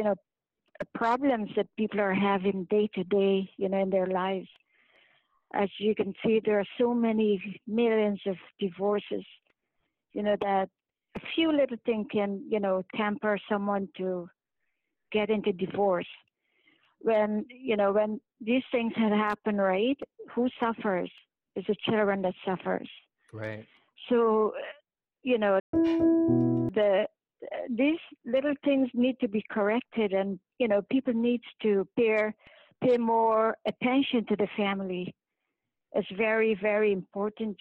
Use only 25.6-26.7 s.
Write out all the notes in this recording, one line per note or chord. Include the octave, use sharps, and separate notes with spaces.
E4
E4
B2